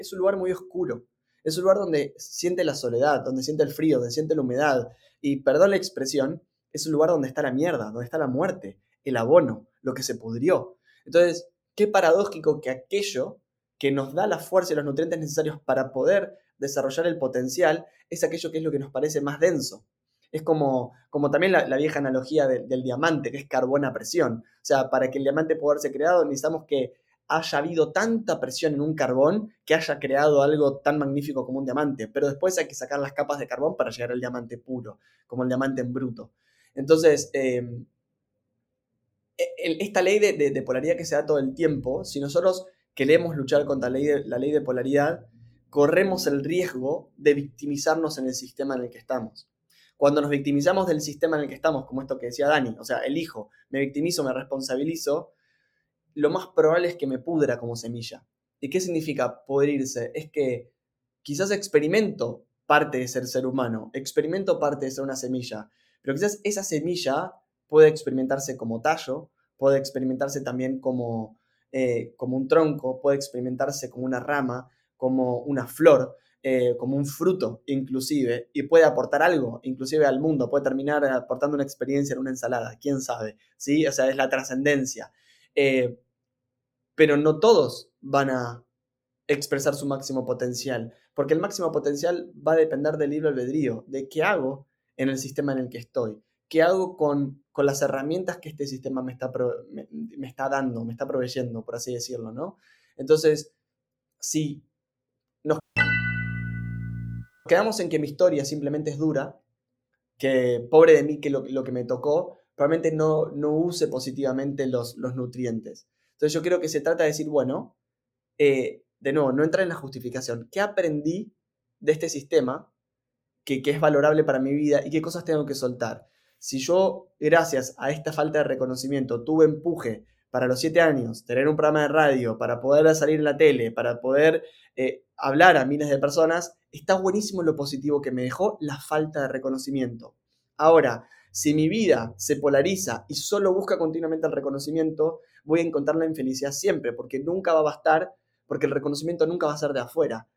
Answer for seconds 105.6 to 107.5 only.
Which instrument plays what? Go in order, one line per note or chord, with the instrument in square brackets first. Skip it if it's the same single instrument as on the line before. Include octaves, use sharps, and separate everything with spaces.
[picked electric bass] A#1 [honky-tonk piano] F#6 B6 E7